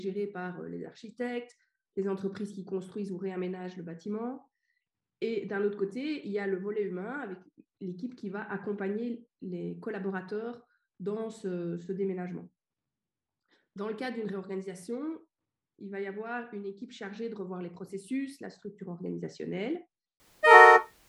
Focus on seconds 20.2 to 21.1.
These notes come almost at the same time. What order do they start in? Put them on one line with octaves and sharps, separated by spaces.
D#5 A#4 A4 F#4